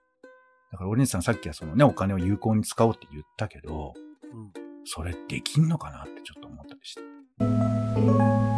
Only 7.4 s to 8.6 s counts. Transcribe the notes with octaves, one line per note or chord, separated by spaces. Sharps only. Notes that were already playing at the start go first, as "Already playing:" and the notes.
Already playing: A2 G#3 B3 E5
E5
A2 G#3 B3 A4
C#5
G#5